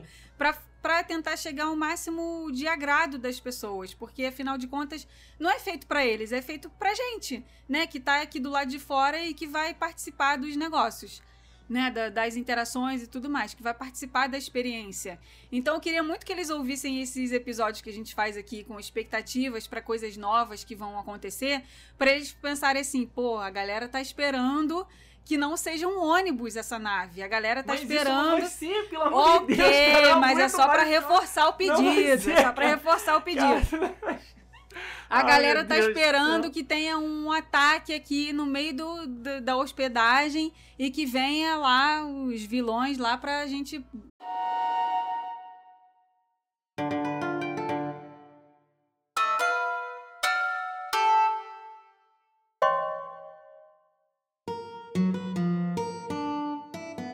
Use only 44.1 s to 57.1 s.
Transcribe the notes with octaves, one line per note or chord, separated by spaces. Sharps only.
F#5 A#5
D3
D3
B4
F4
G5
A4
D3
A3 D#5 E6
B4 F5
D5 F#5 E6 F6
G4 A4
C#5 D#5 G5 C6 C#6
A#4
F#3
B4
F3
A#4
D4
E4
B3